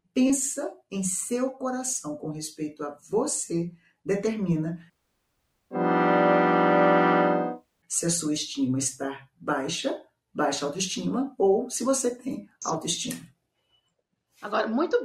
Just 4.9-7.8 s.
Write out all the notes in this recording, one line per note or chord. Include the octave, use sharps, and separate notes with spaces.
F3 G3 B3 D4 D#4 C5